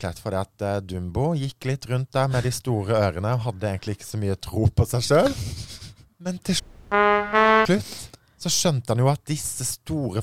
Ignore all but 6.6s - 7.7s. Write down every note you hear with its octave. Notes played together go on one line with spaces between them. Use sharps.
G#3
A3